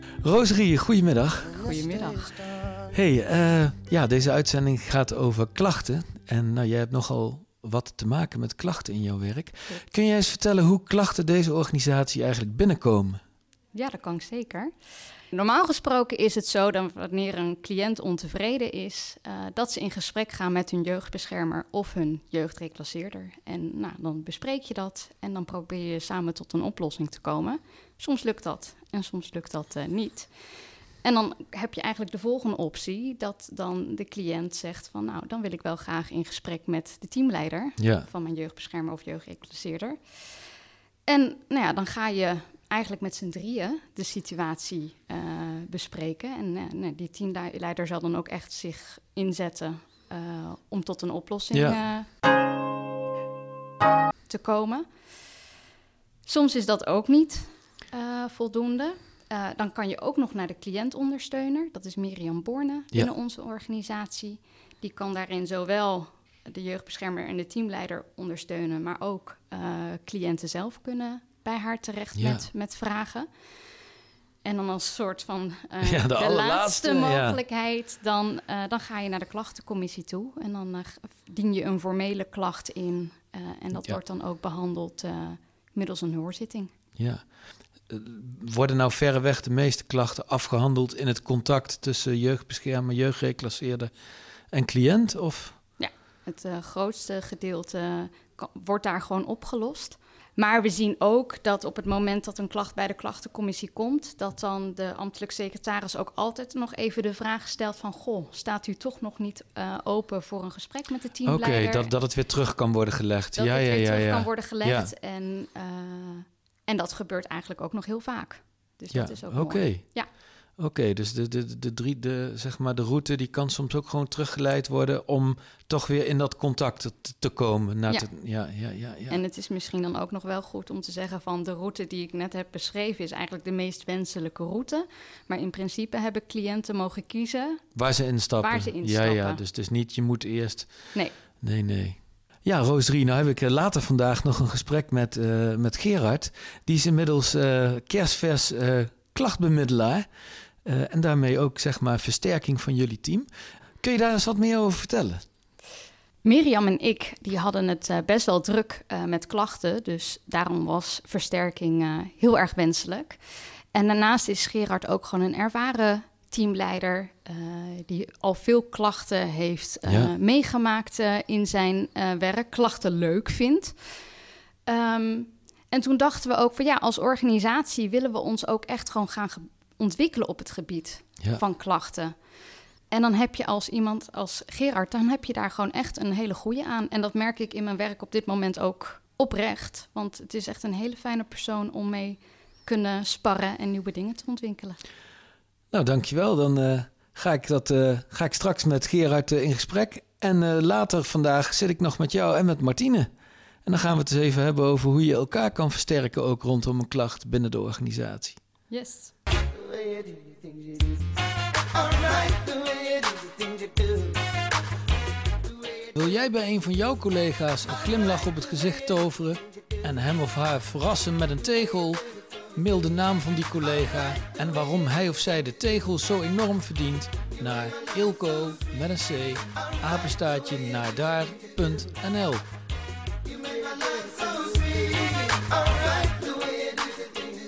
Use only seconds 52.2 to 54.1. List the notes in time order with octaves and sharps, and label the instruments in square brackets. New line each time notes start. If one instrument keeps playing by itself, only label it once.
[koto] C#3 G#3 D#4 G#4 [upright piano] C5
[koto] D#3 G#3 C#4 [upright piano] D#5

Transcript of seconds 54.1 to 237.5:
te komen. Soms is dat ook niet voldoende. dan kan je ook nog naar de cliëntondersteuner. Dat is Miriam Borne binnen ja. onze organisatie. Die kan daarin zowel de jeugdbeschermer en de teamleider ondersteunen, maar ook cliënten zelf kunnen bij haar terecht ja. met, met vragen. En dan als soort van uh, ja, de, de laatste mogelijkheid, ja. dan, uh, dan ga je naar de klachtencommissie toe. En dan uh, dien je een formele klacht in. en dat ja. wordt dan ook behandeld middels een hoorzitting. Ja. Worden nou verreweg de meeste klachten afgehandeld in het contact tussen jeugdbeschermer, jeugdreclasseerder en cliënt? Of? Ja, het grootste gedeelte wordt daar gewoon opgelost. Maar we zien ook dat op het moment dat een klacht bij de klachtencommissie komt, dat dan de ambtelijk secretaris ook altijd nog even de vraag stelt van, goh, staat u toch nog niet uh, open voor een gesprek met de teamleider? Oké, okay, dat, dat het weer terug kan worden gelegd. Dat ja, het ja, weer ja, terug ja. kan worden gelegd. En, uh, en dat gebeurt eigenlijk ook nog heel vaak. Dus ja, dat is ook Oké. Okay. Ja. Oké, okay, dus de, de, de, drie, de, zeg maar de route die kan soms ook gewoon teruggeleid worden om toch weer in dat contact te, te komen. Naar ja. Te, ja, ja, ja, ja. En het is misschien dan ook nog wel goed om te zeggen van de route die ik net heb beschreven is eigenlijk de meest wenselijke route. Maar in principe hebben cliënten mogen kiezen waar ze instappen. Waar ze instappen. Ja, ja, dus het is niet je moet eerst. Nee. Nee, nee. Ja, Roosrie, nou heb ik later vandaag nog een gesprek met, uh, met Gerard. Die is inmiddels uh, kerstvers uh, klachtbemiddelaar. Uh, en daarmee ook zeg maar versterking van jullie team. Kun je daar eens wat meer over vertellen? Mirjam en ik die hadden het uh, best wel druk uh, met klachten. Dus daarom was versterking heel erg wenselijk. En daarnaast is Gerard ook gewoon een ervaren teamleider. die al veel klachten heeft ja. meegemaakt in zijn werk. Klachten leuk vindt. Um, en toen dachten we ook van ja, als organisatie willen we ons ook echt gewoon gaan ontwikkelen op het gebied ja. van klachten. En dan heb je als iemand als Gerard, dan heb je daar gewoon echt een hele goede aan. En dat merk ik in mijn werk op dit moment ook oprecht. Want het is echt een hele fijne persoon om mee kunnen sparren en nieuwe dingen te ontwikkelen. Nou, dankjewel. Dan uh, ga, ik dat, uh, ga ik straks met Gerard uh, in gesprek. En later vandaag zit ik nog met jou en met Martine. En dan gaan we het eens even hebben over hoe je elkaar kan versterken, ook rondom een klacht binnen de organisatie. Yes. Wil jij bij een van jouw collega's een glimlach op het gezicht toveren en hem of haar verrassen met een tegel? Mail de naam van die collega en waarom hij of zij de tegel zo enorm verdient naar ilko met een c apenstaatje naar daar.nl.